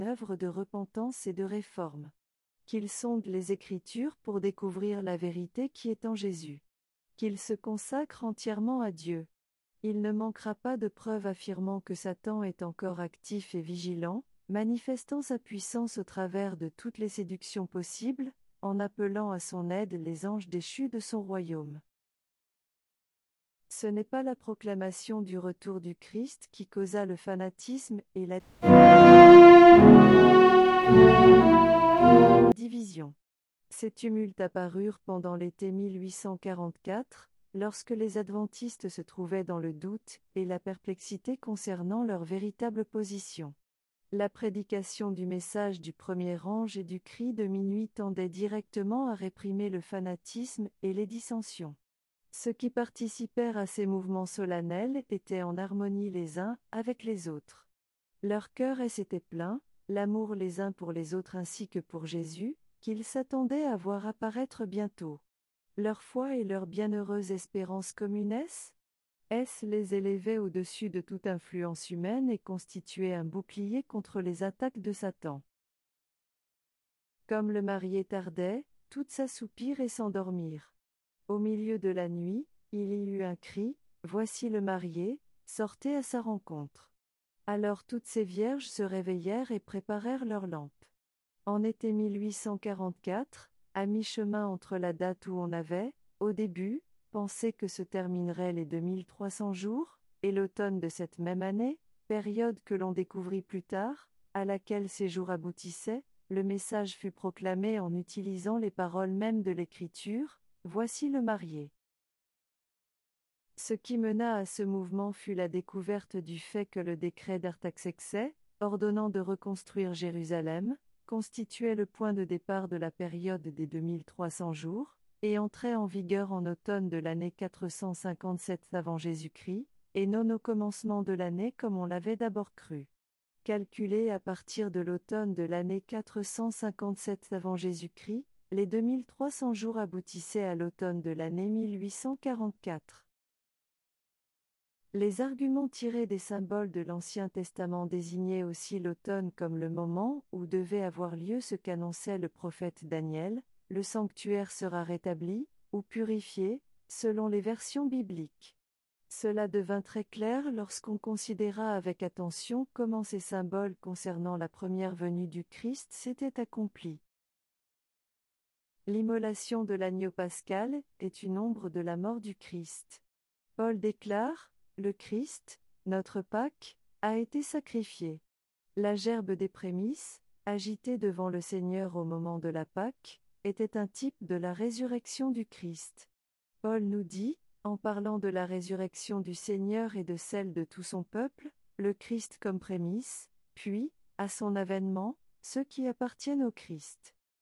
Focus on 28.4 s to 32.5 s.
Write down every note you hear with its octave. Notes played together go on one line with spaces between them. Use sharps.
F#2 D#3 F#3 B3 F4
E2 C#3 E3 G#3 F#4
C2 A#2 F#3 A3 F#4
E4
E2 B2 G3 A#3 F4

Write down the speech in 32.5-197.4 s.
division. Ces tumultes apparurent pendant l'été 1844, lorsque les adventistes se trouvaient dans le doute et la perplexité concernant leur véritable position. La prédication du message du premier ange et du cri de minuit tendait directement à réprimer le fanatisme et les dissensions. Ceux qui participèrent à ces mouvements solennels étaient en harmonie les uns avec les autres. Leur cœur s'était plein, l'amour les uns pour les autres ainsi que pour Jésus, qu'ils s'attendaient à voir apparaître bientôt. Leur foi et leur bienheureuse espérance communesses est-ce les élever au-dessus de toute influence humaine et constituer un bouclier contre les attaques de Satan. Comme le marié tardait, toutes s'assoupirent et s'endormirent. Au milieu de la nuit, il y eut un cri, Voici le marié, sortez à sa rencontre. Alors toutes ces vierges se réveillèrent et préparèrent leurs lampes. En été 1844, à mi-chemin entre la date où on avait, au début, pensé que se termineraient les 2300 jours, et l'automne de cette même année, période que l'on découvrit plus tard, à laquelle ces jours aboutissaient, le message fut proclamé en utilisant les paroles mêmes de l'Écriture, Voici le marié. Ce qui mena à ce mouvement fut la découverte du fait que le décret d'Artaxerxès, ordonnant de reconstruire Jérusalem, constituait le point de départ de la période des 2300 jours, et entrait en vigueur en automne de l'année 457 avant Jésus-Christ, et non au commencement de l'année comme on l'avait d'abord cru. Calculé à partir de l'automne de l'année 457 avant Jésus-Christ, les 2300 jours aboutissaient à l'automne de l'année 1844. Les arguments tirés des symboles de l'Ancien Testament désignaient aussi l'automne comme le moment où devait avoir lieu ce qu'annonçait le prophète Daniel, le sanctuaire sera rétabli, ou purifié, selon les versions bibliques. Cela devint très clair lorsqu'on considéra avec attention comment ces symboles concernant la première venue du Christ s'étaient accomplis. L'immolation de l'agneau pascal est une ombre de la mort du Christ. Paul déclare, Le Christ, notre Pâque, a été sacrifié. La gerbe des prémices, agitée devant le Seigneur au moment de la Pâque, était un type de la résurrection du Christ. Paul nous dit, en parlant de la résurrection du Seigneur et de celle de tout son peuple, le Christ comme prémisse, puis, à son avènement, ceux qui appartiennent au Christ.